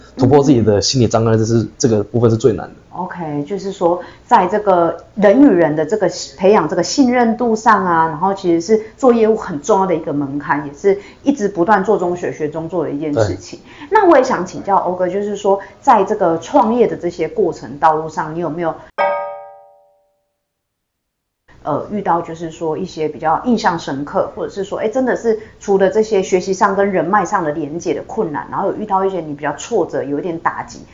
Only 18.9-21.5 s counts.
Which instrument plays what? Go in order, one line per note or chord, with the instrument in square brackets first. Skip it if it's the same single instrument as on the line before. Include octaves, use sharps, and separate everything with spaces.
[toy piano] A4 D5 E5 F5 G5 A#5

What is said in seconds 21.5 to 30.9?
呃遇到就是说一些比较印象深刻，或者是说，哎，真的是除了这些学习上跟人脉上的连接的困难，然后有遇到一些你比较挫折、有一点打击，